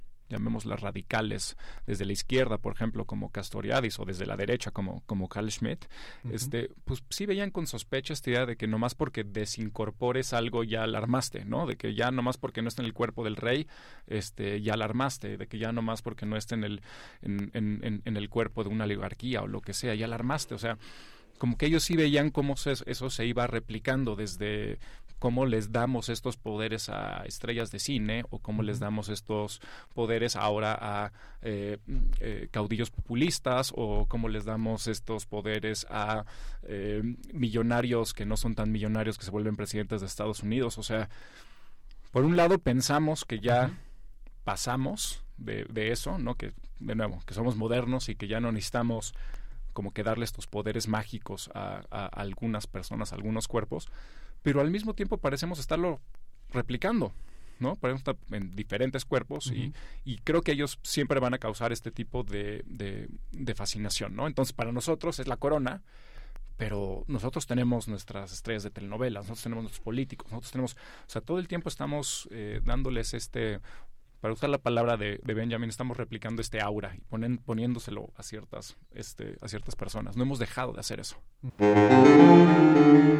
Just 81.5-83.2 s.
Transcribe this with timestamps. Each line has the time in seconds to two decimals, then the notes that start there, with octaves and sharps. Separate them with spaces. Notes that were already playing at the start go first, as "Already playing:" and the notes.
81.61 G#2
81.75 G#2
81.90 C3
82.04 D3
82.18 F3
82.46 D#3
82.74 D3
82.94 D#3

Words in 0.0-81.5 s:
llamémoslas radicales, desde la izquierda, por ejemplo, como Castoriadis, o desde la derecha, como, como Carl Schmitt, este, pues sí veían con sospecha esta idea de que nomás porque desincorpores algo ya alarmaste, ¿no? De que ya nomás porque no está en el cuerpo del rey, este, ya alarmaste, de que ya nomás porque no esté en el, en, en, en el cuerpo de una oligarquía o lo que sea, ya alarmaste, o sea, como que ellos sí veían cómo eso se iba replicando desde cómo les damos estos poderes a estrellas de cine o cómo les damos estos poderes ahora a eh, eh, caudillos populistas o cómo les damos estos poderes a eh, millonarios que no son tan millonarios que se vuelven presidentes de Estados Unidos. O sea, por un lado pensamos que ya pasamos de, de eso, ¿no? Que, de nuevo, que somos modernos y que ya no necesitamos como que darle estos poderes mágicos a, algunas personas, a algunos cuerpos, pero al mismo tiempo parecemos estarlo replicando. ¿no? Parecemos estar en diferentes cuerpos y, y, creo que ellos siempre van a causar este tipo de, de, fascinación, ¿no? Entonces, para nosotros es la corona, pero nosotros tenemos nuestras estrellas de telenovelas, nosotros tenemos nuestros políticos, nosotros tenemos, o sea, todo el tiempo estamos eh, dándoles este para usar la palabra de, Benjamin, estamos replicando este aura y ponen, poniéndoselo a ciertas, este, a ciertas personas. No hemos dejado de hacer eso.